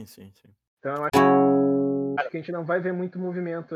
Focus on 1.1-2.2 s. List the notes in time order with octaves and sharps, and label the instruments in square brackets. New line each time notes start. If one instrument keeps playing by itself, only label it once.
[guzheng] C#3 F#3 C#4 E4 C#5